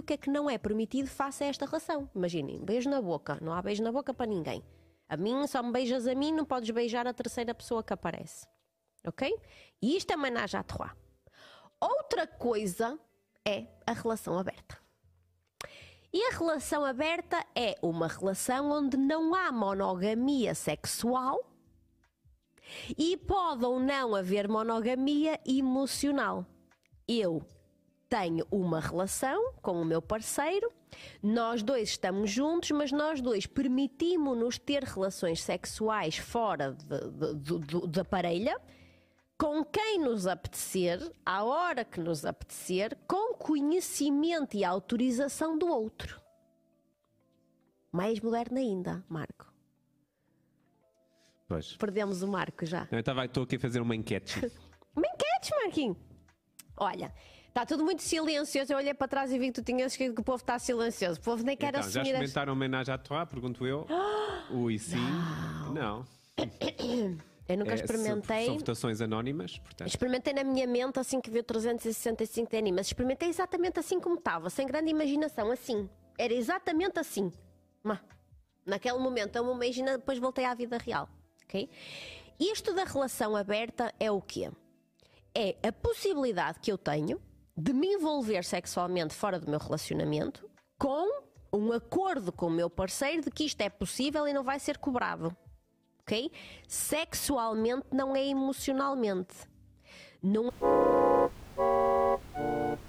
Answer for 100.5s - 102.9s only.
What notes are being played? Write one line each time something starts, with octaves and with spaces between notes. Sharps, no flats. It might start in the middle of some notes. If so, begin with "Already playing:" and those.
D#2 G#2 C#4 F4 G#4 B4
A#3 G4 C#5 B5
A#2 D3 F#5